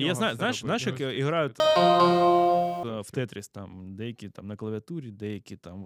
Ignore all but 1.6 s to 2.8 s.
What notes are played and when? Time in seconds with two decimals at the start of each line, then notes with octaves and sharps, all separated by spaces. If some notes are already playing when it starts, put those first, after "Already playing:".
Already playing: D#4 D#5
1.76 F3
2.00 F3